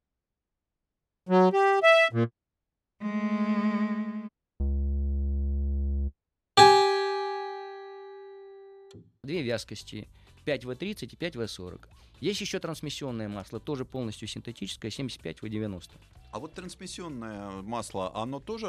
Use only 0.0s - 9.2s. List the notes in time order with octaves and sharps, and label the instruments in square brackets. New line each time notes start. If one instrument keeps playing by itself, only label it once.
[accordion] F#3
G4
E5
A#2
[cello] G#3 A3
[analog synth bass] C#2
[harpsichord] G4 G#5